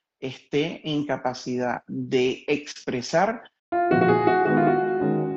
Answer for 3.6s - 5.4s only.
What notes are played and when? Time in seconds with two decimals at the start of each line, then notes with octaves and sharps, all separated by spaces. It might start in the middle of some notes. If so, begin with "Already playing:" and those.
3.72 F4
3.90 A#2 F3 B3 F#4
4.01 F#4
4.08 G#4
4.27 F#4
4.45 D#3 G#3 B3 F#4
4.57 F4
4.67 F#4
5.00 D#3 G#3 C#4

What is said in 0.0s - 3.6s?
esté en capacidad de expresar